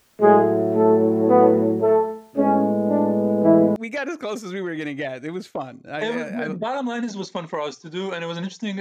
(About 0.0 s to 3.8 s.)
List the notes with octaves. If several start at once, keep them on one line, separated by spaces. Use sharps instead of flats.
A2 F#3 G#3 A3 G#4
A3 A4
B3 B4
A3 A4
A2 G#3 B3 C#4
D4
E3 E4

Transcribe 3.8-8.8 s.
We got as close as we were going to get. It was fun. I, I, I, bottom line is, it was fun for us to do, and it was an interesting.